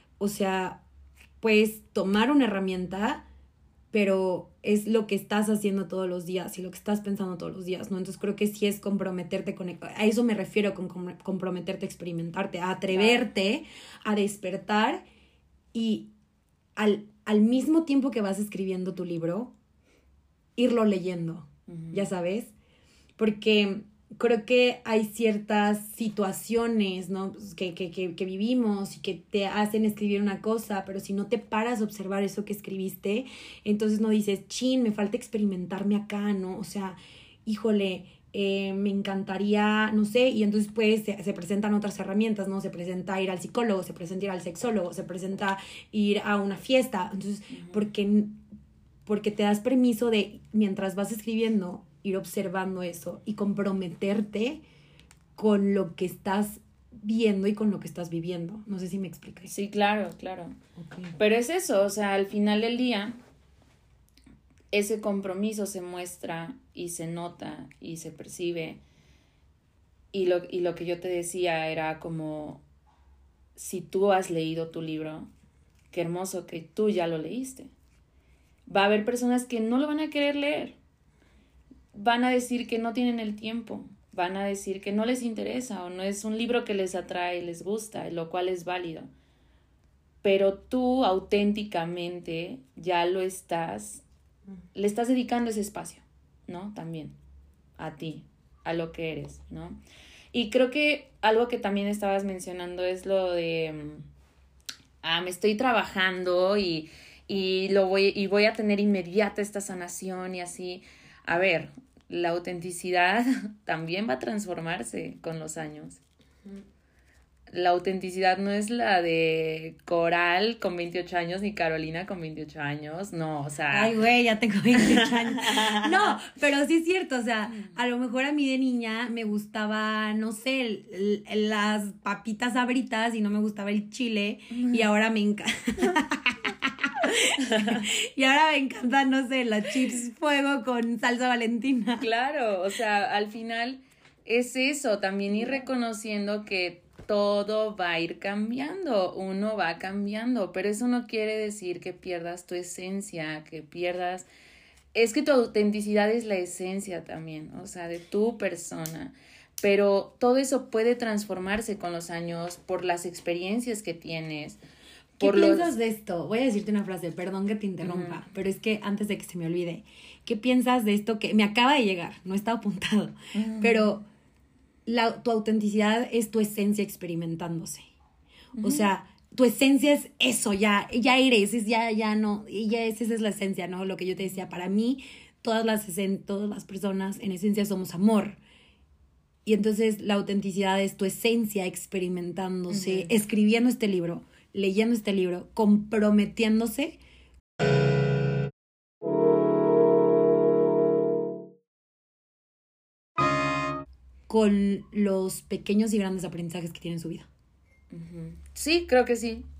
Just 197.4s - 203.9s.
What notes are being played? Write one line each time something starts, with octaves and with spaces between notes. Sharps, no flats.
C2 C#3 E3
D3 F#3 A3 E4 G#4 A#4
C#2 D3 C#4 F4 D#5 D#6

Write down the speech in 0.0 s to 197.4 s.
o sea, puedes tomar una herramienta pero es lo que estás haciendo todos los días y lo que estás pensando todos los días, ¿no? Entonces creo que sí es comprometerte con, a eso me refiero con comprometerte a experimentarte, a atreverte, a despertar y al, al, mismo tiempo que vas escribiendo tu libro, irlo leyendo, ya sabes, porque creo que hay ciertas situaciones, ¿no? Pues, que, que, que, que, vivimos y que te hacen escribir una cosa, pero si no te paras a observar eso que escribiste, entonces no dices, chin, me falta experimentarme acá, ¿no? O sea, híjole, eh, me encantaría, no sé, y entonces pues se, presentan otras herramientas, ¿no? Se presenta ir al psicólogo, se presenta ir al sexólogo, se presenta ir a una fiesta, entonces, porque, porque te das permiso de, mientras vas escribiendo, ir observando eso y comprometerte con lo que estás viendo y con lo que estás viviendo. No sé si me explicas. Sí, claro, claro. Pero es eso, o sea, al final del día, ese compromiso se muestra y se nota y se percibe. Y lo, y lo que yo te decía era como, si tú has leído tu libro, qué hermoso que tú ya lo leíste. Va a haber personas que no lo van a querer leer. Van a decir que no tienen el tiempo. Van a decir que no les interesa o no es un libro que les atrae, les gusta, lo cual es válido. Pero tú auténticamente ya lo estás le estás dedicando ese espacio, ¿no? También a ti, a lo que eres, ¿no? Y creo que algo que también estabas mencionando es lo de, mm, ah, me estoy trabajando y, y, lo voy, y voy a tener inmediata esta sanación y así. A ver, la autenticidad también va a transformarse con los años. La autenticidad no es la de Coral con 28 años ni Carolina con 28 años, no, o sea... Ay, güey, ya tengo 28 años. No, pero sí es cierto, o sea, a lo mejor a mí de niña me gustaba, no sé, las papitas abritas y no me gustaba el chile y ahora me encanta... y ahora me encanta, no sé, las chips fuego con salsa valentina. Claro, o sea, al final es eso, también ir reconociendo que todo va a ir cambiando, uno va cambiando, pero eso no quiere decir que pierdas tu esencia, que pierdas... Es que tu autenticidad es la esencia también, o sea, de tu persona, pero todo eso puede transformarse con los años por las experiencias que tienes. ¿Qué piensas de esto? Voy a decirte una frase, perdón que te interrumpa, pero es que antes de que se me olvide, ¿qué piensas de esto que me acaba de llegar? No está apuntado, pero la, tu autenticidad es tu esencia experimentándose. O sea, tu esencia es eso, ya, ya eres, es ya, ya no, ya esa es la esencia, ¿no? Lo que yo te decía, para mí, todas las, todas las personas en esencia somos amor. Y entonces la autenticidad es tu esencia experimentándose, escribiendo este libro, leyendo este libro, comprometiéndose